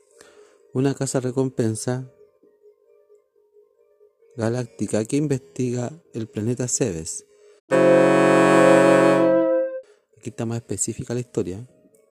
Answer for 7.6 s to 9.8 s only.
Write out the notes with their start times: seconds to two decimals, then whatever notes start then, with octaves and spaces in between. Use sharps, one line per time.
7.72 C#3 F#3 E4 C5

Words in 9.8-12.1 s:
Aquí está más específica la historia.